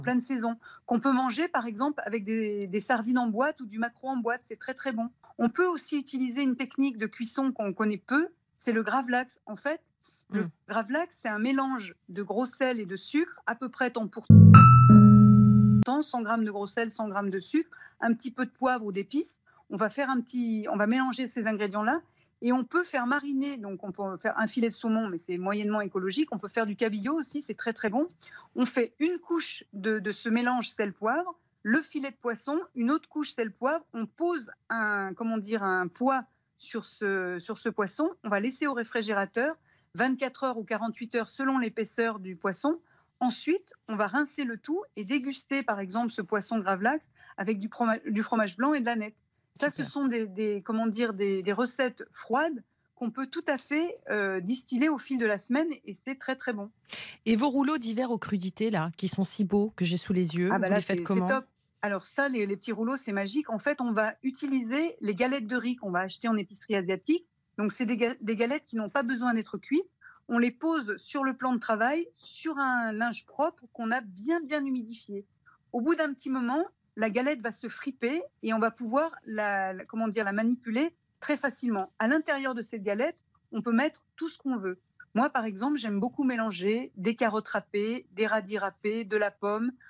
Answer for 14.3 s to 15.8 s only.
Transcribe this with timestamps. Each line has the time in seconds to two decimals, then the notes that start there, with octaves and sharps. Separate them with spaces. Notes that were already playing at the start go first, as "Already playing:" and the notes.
Already playing: G#2 E3 G#3
14.54 B2 E6
14.90 G#3